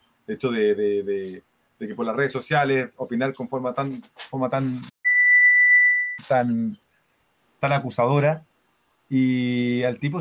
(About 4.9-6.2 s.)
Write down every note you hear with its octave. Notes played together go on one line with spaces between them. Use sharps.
B6